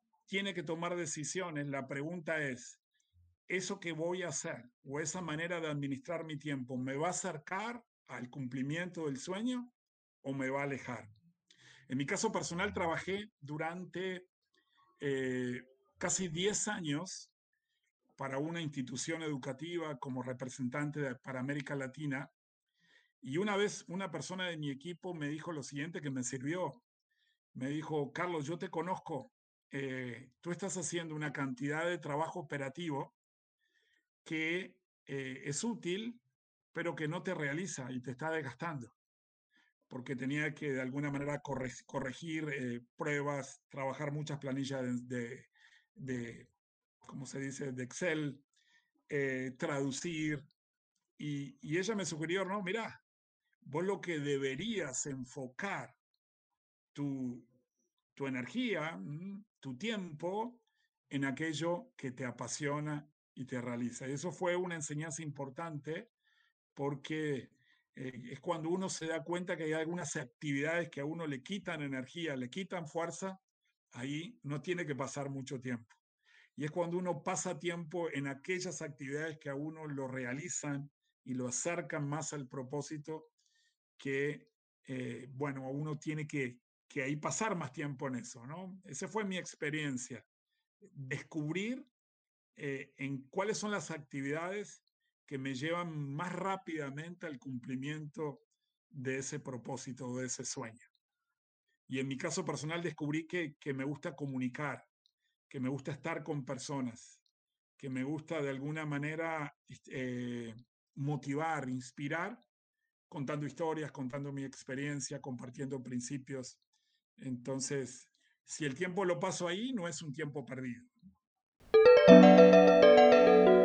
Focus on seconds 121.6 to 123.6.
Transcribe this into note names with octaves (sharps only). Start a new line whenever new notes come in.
A4
B4
D5
F#3 B3 D4 B4 E5
D5 F#5
B4 E5
B4 E5
B4 E5
A4 D5
D5 F#5
B4 E5
A4
F#4